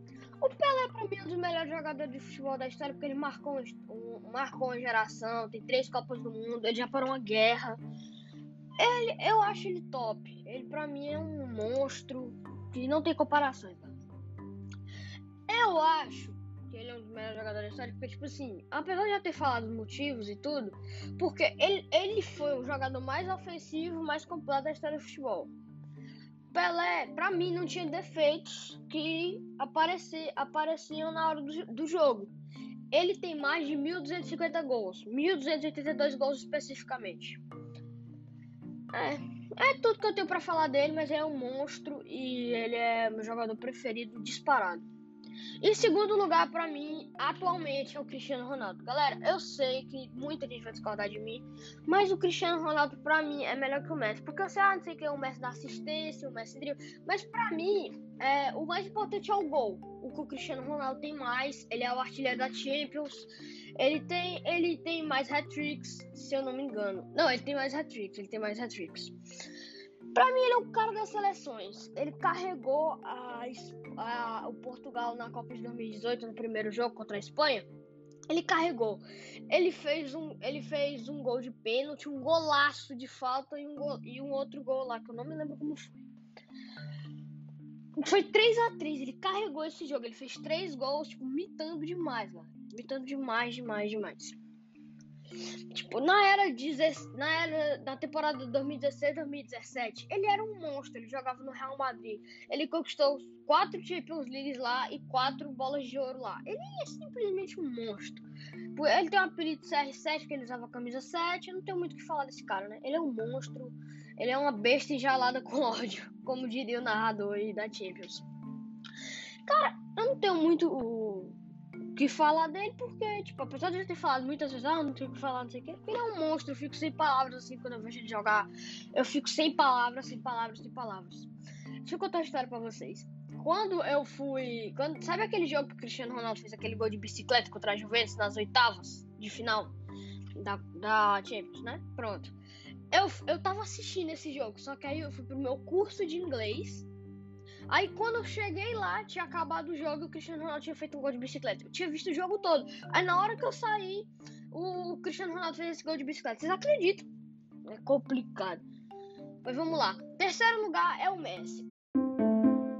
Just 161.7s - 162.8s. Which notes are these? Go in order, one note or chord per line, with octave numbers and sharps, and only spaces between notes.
C4
A3
C4